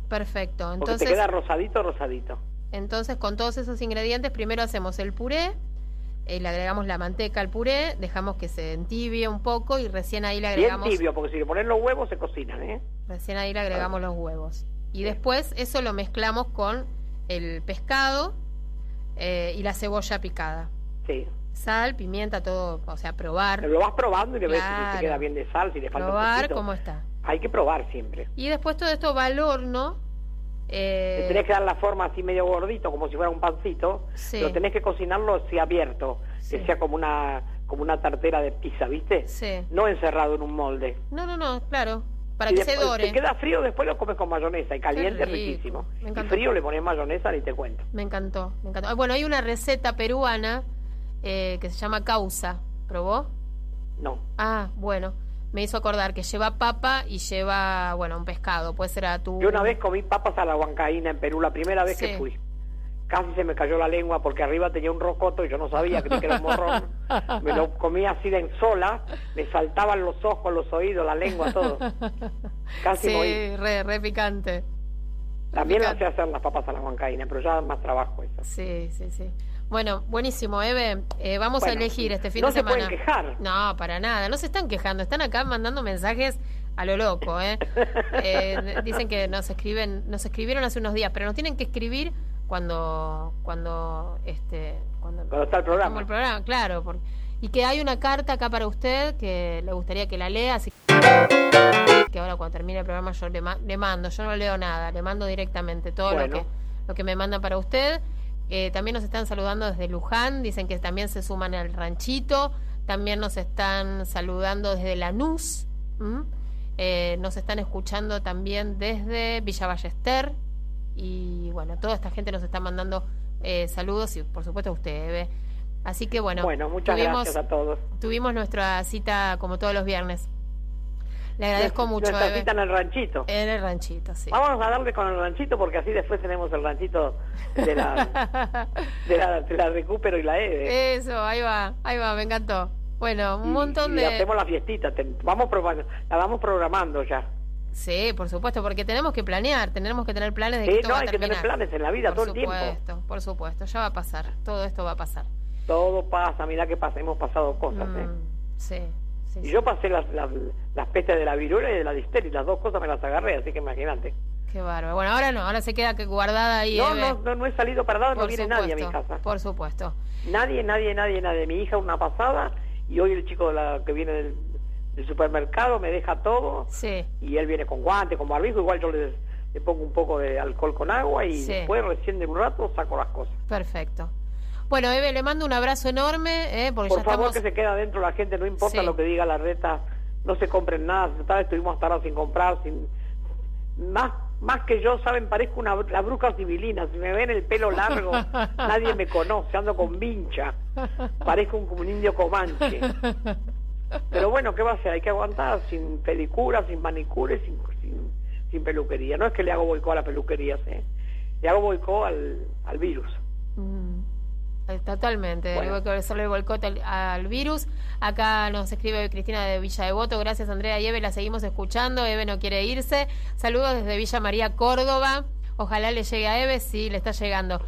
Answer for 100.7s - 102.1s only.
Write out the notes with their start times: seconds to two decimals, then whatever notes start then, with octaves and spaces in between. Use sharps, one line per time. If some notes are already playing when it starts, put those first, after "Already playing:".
100.89 D3 F3 G3 A3
101.02 A2 F3 B4 C5 F#5 G5
101.30 C#4 F4 C5
101.52 A2 F4 A#4 D5 F#5
101.72 F#3 A3
101.87 G#3 F4 G#4 A4 B4